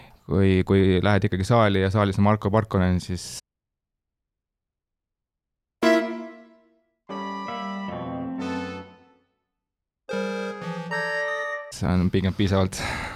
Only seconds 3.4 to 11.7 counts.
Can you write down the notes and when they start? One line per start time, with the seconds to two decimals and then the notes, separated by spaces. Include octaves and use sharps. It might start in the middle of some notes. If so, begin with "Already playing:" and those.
5.83 A#3 E4 F4 E5
7.09 G3 C#4 A4 D5 B5
7.48 G3 A#3 E5
7.88 F2 B2 A3 C4
8.38 F#2 B3 A4
10.09 G3 G#4 A#4 C5
10.62 E3 F3
10.91 A4 D5 A#5 G6 G#6 A#6
11.28 D#6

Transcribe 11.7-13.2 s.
on pinget piisavalt.